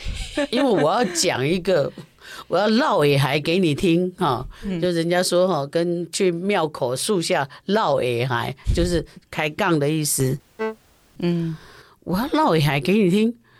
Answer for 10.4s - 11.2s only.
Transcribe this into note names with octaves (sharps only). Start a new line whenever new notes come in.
A3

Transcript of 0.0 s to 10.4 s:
因为我要讲一个。我要唠也还给你听哈，就人家说哈，跟去庙口树下唠也还就是开杠的意思。